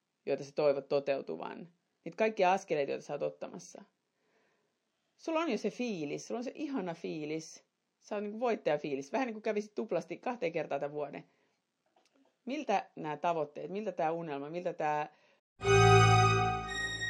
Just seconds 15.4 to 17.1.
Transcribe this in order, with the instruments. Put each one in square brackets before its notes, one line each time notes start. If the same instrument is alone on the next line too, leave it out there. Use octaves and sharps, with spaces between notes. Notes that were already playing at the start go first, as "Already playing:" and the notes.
[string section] A1 G4 F#5 D#6
A#6